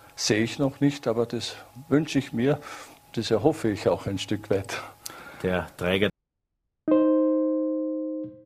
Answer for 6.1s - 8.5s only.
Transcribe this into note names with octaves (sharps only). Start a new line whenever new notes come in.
D#4 C5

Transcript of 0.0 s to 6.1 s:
sehe ich noch nicht, aber das wünsche ich mir, das erhoffe ich auch ein Stück weit der Träger